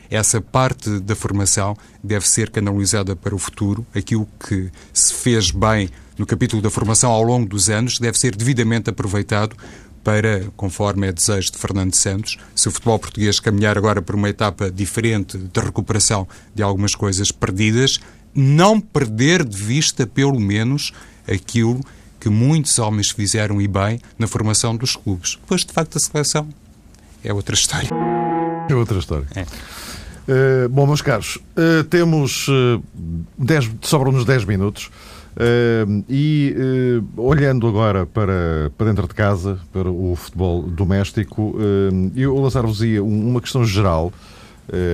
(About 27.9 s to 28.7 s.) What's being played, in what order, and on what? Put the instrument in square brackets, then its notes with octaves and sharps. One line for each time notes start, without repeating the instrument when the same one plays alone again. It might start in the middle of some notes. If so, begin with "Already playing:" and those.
Already playing: [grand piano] E3 [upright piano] A#3
[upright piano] F4
E3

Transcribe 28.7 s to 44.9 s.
É outra história. É. Uh, bom, meus caros, uh, temos uh, dez, sobram-nos 10 minutos e olhando agora para, para dentro de casa, para o futebol doméstico, eu lançar-vos-ia uma questão geral,